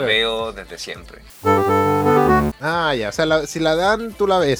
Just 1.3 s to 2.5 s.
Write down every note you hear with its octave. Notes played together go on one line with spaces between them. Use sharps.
G2 A4
G4
G2 A4
D3
B3 A4
G4
D2 F#4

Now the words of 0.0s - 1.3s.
yo veo desde siempre.